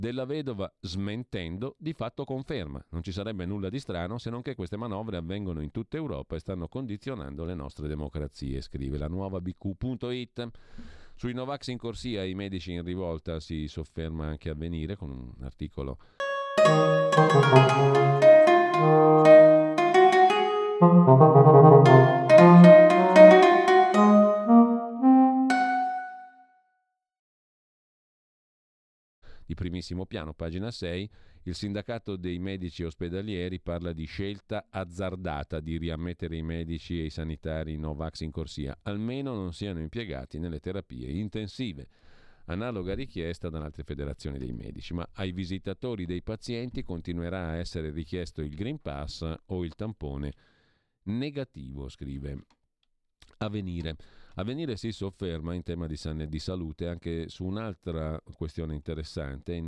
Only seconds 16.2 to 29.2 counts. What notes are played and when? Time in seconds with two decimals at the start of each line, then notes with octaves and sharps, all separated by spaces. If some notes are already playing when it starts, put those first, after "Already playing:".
Already playing: C#5
16.58 D#5
16.65 D#3 C#5
17.12 C#5
17.17 D#3 C5
17.30 C#3 C#5
17.43 A#4
17.52 C3
17.56 G#4
17.69 C#3 G#4
17.95 F4
18.22 D#4
18.47 F4
18.73 D#3 F4
19.25 D#4
19.78 F4
19.94 F#4
20.12 F#4
20.30 G#4
20.81 F3
21.07 C3
21.20 D#3
21.34 C#3
21.43 D#3
21.52 C#3
21.62 D#3
21.71 C#3
21.85 C3 F4
22.29 D#4
22.38 F3 F4
22.64 D#4
22.89 F#3 F4
23.16 D#4
23.31 F#4
23.42 F4
23.68 F#4
23.94 G#3 D#5
24.46 A#3
24.99 C4
25.50 F#5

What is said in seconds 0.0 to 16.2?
della vedova smentendo di fatto conferma. Non ci sarebbe nulla di strano se non che queste manovre avvengono in tutta Europa e stanno condizionando le nostre democrazie, scrive la nuova BQ.it. Sui Novax in corsia e i medici in rivolta si sofferma anche a venire con un articolo